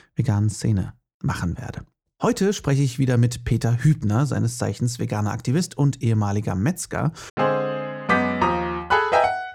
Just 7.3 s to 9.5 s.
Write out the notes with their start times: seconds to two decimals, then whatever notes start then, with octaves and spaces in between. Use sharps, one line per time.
7.37 D3 G#3 C4 G#4 C5
8.09 F#2 G#3 B3 D6 G6 B6
8.41 D#2 F3 A#5 D#6
8.90 G#4 A4 G#5 B5 F#6
9.12 B4 D#5 E5 G5 G#5 A#5
9.24 F#5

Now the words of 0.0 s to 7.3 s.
veganen Szene machen werde. Heute spreche ich wieder mit Peter Hübner, seines Zeichens veganer Aktivist und ehemaliger Metzger